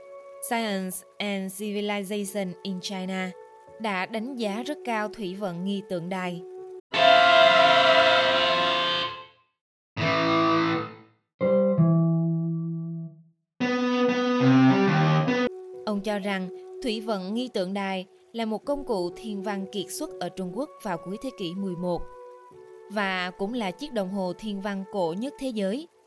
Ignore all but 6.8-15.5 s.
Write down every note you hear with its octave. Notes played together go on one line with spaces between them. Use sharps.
A4 C5 E5 F5 B5
A2 E3
G3 C5
E3
B3
B3
C3
G3
D#2
B3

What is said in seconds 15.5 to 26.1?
Ông cho rằng thủy vận nghi tượng đài là một công cụ thiên văn kiệt xuất ở Trung Quốc vào cuối thế kỷ 11 và cũng là chiếc đồng hồ thiên văn cổ nhất thế giới